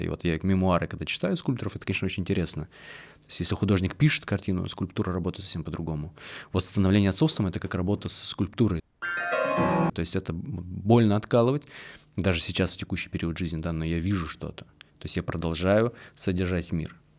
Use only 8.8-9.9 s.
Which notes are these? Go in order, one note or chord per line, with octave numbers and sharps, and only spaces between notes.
F6 G6 A6 C7 C#7
D#5 F5
C5 C#5 D#5 E5
C#4
B1 E2